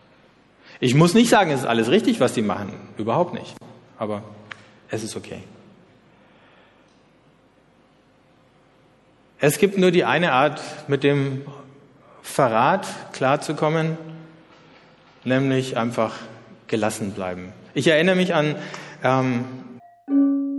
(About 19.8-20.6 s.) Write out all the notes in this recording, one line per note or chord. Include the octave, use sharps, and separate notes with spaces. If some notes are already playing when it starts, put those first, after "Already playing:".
Already playing: F5
C#4 G#4 C#5